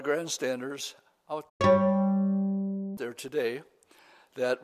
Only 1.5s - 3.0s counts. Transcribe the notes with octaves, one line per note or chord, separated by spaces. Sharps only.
G3 C#5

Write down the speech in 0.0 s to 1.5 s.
of grandstanders out